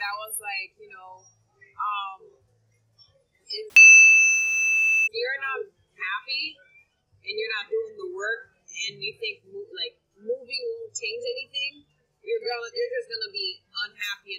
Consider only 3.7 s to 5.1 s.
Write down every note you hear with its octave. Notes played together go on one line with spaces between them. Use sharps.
E7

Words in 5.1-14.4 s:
you're not happy and you're not doing the work, and you think like moving won't change anything, you're gonna you're just gonna be unhappy